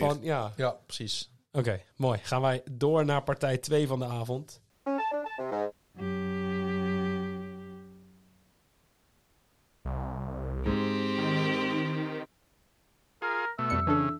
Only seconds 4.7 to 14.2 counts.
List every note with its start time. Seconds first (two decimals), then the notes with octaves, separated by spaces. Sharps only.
4.86 C#4
4.98 A5
5.11 D4
5.24 A5
5.38 C3
5.51 G#2
5.97 F#2 G4
9.85 C2
10.66 G#2 C4 G4
11.18 D#3
13.22 F4 G#4 A#4
13.59 B2 A3 E5
13.70 F2 G3 C#7
13.87 C#3 E3 D4 A4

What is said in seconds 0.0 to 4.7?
van, ja, ja, precies. Oké, mooi. Gaan wij door naar partij 2 van de avond.